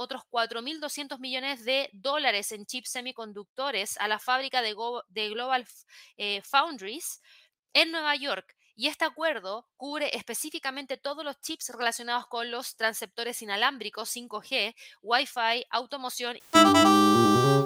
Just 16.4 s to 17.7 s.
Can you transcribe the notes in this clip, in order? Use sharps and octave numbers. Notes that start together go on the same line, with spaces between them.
G#2 E4
G4
G2
E4
G#2 G4
A#2
G#2
B2
C#3